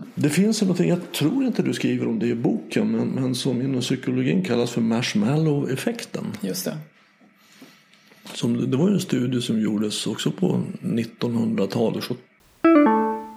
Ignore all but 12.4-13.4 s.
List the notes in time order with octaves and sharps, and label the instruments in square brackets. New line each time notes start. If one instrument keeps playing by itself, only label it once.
[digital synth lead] E4
D4
A3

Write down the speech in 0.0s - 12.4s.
nej. Det finns någonting, jag tror inte du skriver om det i boken, men, men som inom psykologin kallas för marshmallow-effekten. Just det. Som, det var ju en studie som gjordes också på 1900-talet, 70,